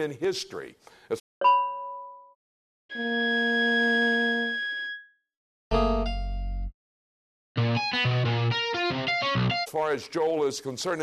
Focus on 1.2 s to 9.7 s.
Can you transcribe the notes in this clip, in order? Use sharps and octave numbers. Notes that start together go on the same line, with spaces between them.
C#5 B5
A#3 G#6
F#1 A3 A#3 G#4
F5
A#2
G#5
B3
B2
A#2
A#4
F4
C3
F5
C#4
B1
F5